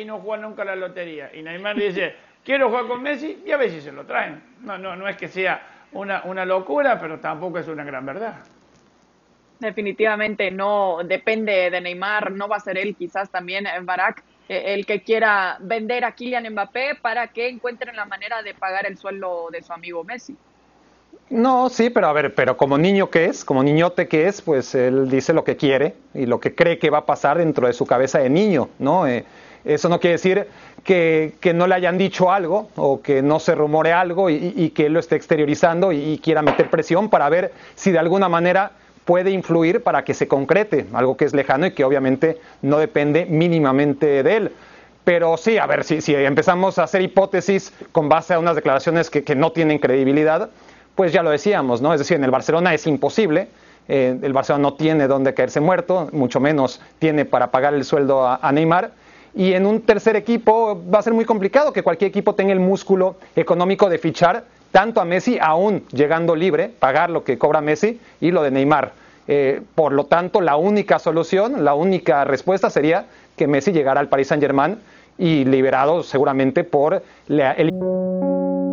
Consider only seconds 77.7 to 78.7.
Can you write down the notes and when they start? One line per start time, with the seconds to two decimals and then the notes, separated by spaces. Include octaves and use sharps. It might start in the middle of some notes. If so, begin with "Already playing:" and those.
Already playing: F#3
77.81 F#3
78.22 C#4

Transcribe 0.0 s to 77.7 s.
no jugar nunca la lotería. Y Neymar dice, quiero jugar con Messi y a si se lo traen. No, no, no es que sea una, una locura, pero tampoco es una gran verdad. Definitivamente no depende de Neymar, no va a ser él, quizás también Barak el que quiera vender a Kylian Mbappé para que encuentren la manera de pagar el sueldo de su amigo Messi. No, sí, pero a ver, pero como niño que es, como niñote que es, pues él dice lo que quiere y lo que cree que va a pasar dentro de su cabeza de niño, ¿no? Eh, eso no quiere decir que, no le hayan dicho algo o que no se rumore algo y, que él lo esté exteriorizando y quiera meter presión para ver si de alguna manera puede influir para que se concrete, algo que es lejano y que obviamente no depende mínimamente de él. Pero sí, a ver, si, empezamos a hacer hipótesis con base a unas declaraciones que, no tienen credibilidad, pues ya lo decíamos, ¿no? Es decir, en el Barcelona es imposible, eh, el Barcelona no tiene dónde caerse muerto, mucho menos tiene para pagar el sueldo a, Neymar. Y en un tercer equipo va a ser muy complicado que cualquier equipo tenga el músculo económico de fichar tanto a Messi, aún llegando libre, pagar lo que cobra Messi y lo de Neymar. Eh, por lo tanto, la única solución, la única respuesta sería que Messi llegara al Paris Saint-Germain y liberado seguramente por el